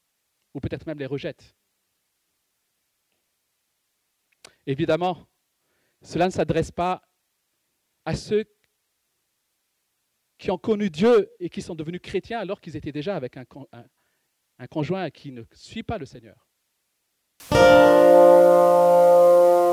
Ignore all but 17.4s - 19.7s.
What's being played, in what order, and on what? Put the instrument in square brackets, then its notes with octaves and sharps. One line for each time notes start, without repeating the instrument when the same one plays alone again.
[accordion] F3 [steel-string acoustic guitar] D4 A#4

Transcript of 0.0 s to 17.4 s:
ou peut-être même les rejette? Évidemment, cela ne s'adresse pas à ceux qui ont connu Dieu et qui sont devenus chrétiens alors qu'ils étaient déjà avec un, conjoint qui ne suit pas le Seigneur.